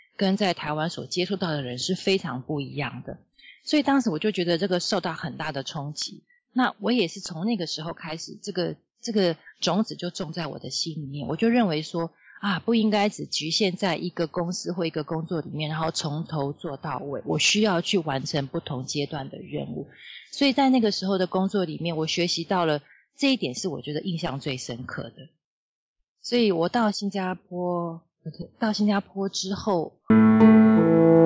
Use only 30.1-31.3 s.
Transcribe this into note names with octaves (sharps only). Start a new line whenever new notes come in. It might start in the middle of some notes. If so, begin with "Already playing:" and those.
Already playing: A2 A3
A3
E3 A3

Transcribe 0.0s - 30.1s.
跟在台湾所接触到的人是非常不一样的。所以当时我就觉得这个受到很大的冲击。那我也是从那个时候开始，这个这个种子就种在我的心里面。我就认为说啊，不应该只局限在一个公司或一个工作里面，然后从头做到尾。我需要去完成不同阶段的任务。所以在那个时候的工作里面，我学习到了这一点，是我觉得印象最深刻的。所以我到新加坡，到新加坡之后。